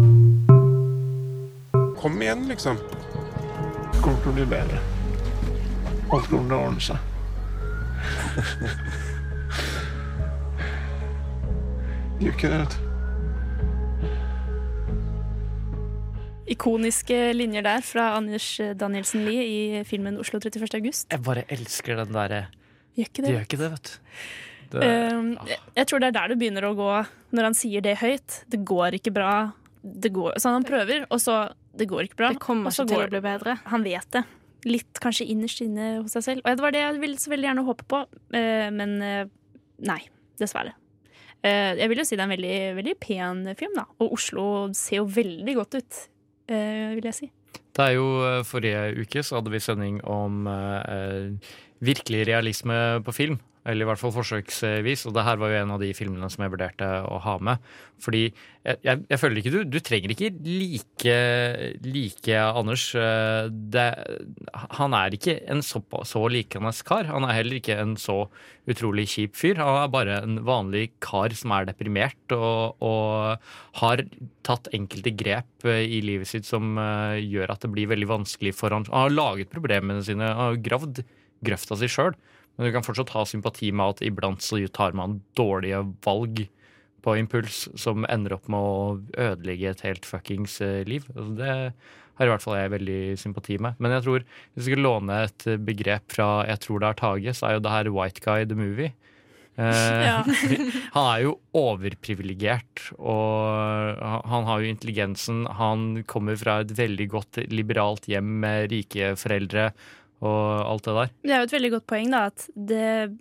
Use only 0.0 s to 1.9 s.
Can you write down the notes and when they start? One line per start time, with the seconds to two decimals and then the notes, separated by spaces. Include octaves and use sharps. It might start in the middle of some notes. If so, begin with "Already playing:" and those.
Already playing: A#2
0.49 C3
1.74 C3